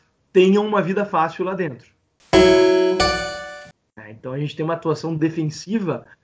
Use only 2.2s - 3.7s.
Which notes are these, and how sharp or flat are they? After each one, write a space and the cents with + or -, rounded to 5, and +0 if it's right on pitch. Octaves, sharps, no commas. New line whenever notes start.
F#3 +0 E4 +0
D5 +0 F#5 +0